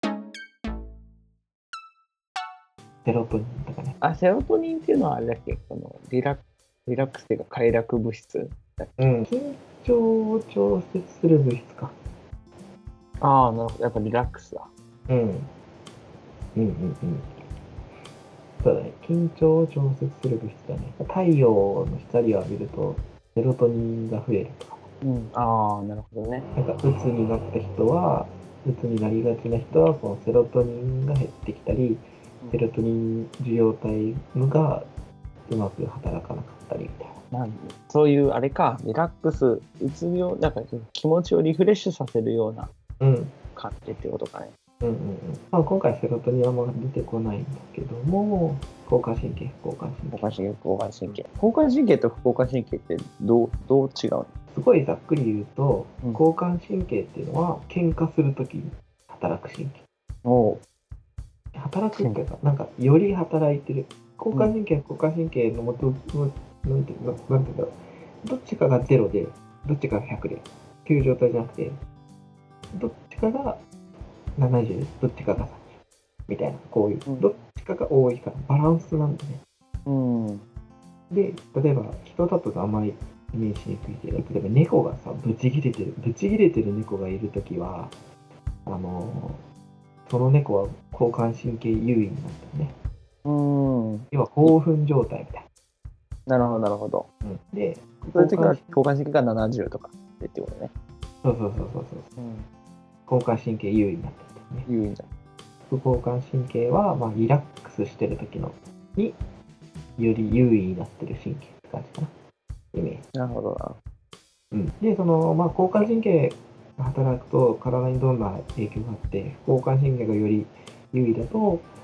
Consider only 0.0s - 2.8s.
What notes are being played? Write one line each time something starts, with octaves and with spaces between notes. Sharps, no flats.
G#3 A3 C#4 D#4 D#5
G6 C#7
A1 A3
E6
F#5 A5 C#6 E6 F6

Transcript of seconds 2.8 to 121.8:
セロトニンとかね。あ、セロトニンっていうのはあれだっけ？このリラリラックスっていうか快楽物質うん。緊張を調節する物質か。ああ、なるほど。やっぱリラックスだ。うん。うんうんうん。そうだね。緊張を調節する物質だね。太陽の光を浴びると、セロトニンが増えるとか。うん。ああ、なるほどね。なんか、鬱になった人は、鬱になりがちな人は、そのセロトニンが減ってきたり、セロトニン受容体がうまく働かなかったりみたいな。なんそういうあれか、リラックス、うつ病、なんか気持ちをリフレッシュさせるようなうん。感じってことかね。うんうんうんまあ、今回セロトニンはあんま出てこないんだけども、交感神経、交感神経。交感神経、交感神経。交感神経と副交感神経ってどう、どう違うの？すごいざっくり言うと、うん交感神経っていうのは、喧嘩するときに働く神経。おう働くっていうか、なんか、より働いてる。交感神経は交感神経のもと、なんていうんだろう。どっちかが0で、どっちかが100で、っ ていう状態じゃなくて、どっちかが 70で、どっちかが30。みたいな、こういう、うんどっちかが多いから、バランスなんだね。うん。で、例えば人だとあんまりイメージしにくいけど、例えば猫がさ、ブチギレてる、ブチギレてる猫がいるときは、あのその猫は交感神経優位になってるね。うん。要は興奮状態みたいなるほど、なるほど。な。うん、で、そういう時は交交感神経が70とかってってことね。そうそうそうそうそう。うん。交感神経優位になってるね。優位じゃん。副交感神経は、まあ、リラックスしてる時のにより優位になってる神経って感じかな。イメージ。なるほどな。うん、で、その、まあ、交感神経が働くと体にどんな影響があって、副交感神経がより優位だと